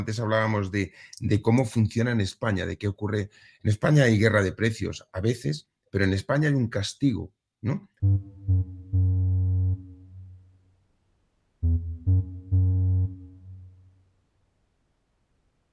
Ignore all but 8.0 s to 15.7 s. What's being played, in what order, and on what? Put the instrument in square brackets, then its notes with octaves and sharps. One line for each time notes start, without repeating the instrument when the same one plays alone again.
[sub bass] G2
F#2
F#2
E2
F#2
F#2